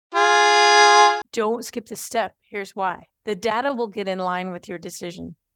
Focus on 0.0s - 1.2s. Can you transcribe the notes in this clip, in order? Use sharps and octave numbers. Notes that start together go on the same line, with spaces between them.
F4 G#4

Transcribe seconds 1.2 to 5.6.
Don't skip this step. Here's why the data will get in line with your decision.